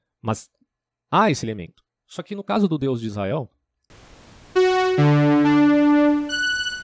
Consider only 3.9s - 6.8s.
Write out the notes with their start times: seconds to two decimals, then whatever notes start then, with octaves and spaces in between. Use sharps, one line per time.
4.55 F#4
4.98 D3
5.44 D4
6.29 F#6